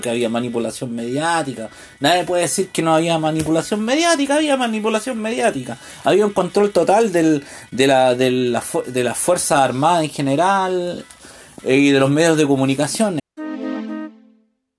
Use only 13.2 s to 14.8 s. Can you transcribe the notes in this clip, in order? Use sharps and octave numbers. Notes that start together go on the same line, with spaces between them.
A3 C4 D#4
D#4
D#4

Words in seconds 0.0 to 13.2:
que había manipulación mediática. Nadie puede decir que no había manipulación mediática, había manipulación mediática. Había un control total del, de, la, de, la, de las Fuerzas Armadas en general eh, y de los medios de comunicación.